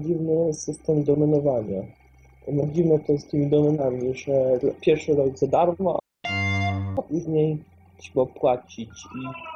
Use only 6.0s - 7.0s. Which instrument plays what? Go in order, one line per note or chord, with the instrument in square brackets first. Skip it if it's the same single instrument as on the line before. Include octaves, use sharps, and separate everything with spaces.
[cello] G2 [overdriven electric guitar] F5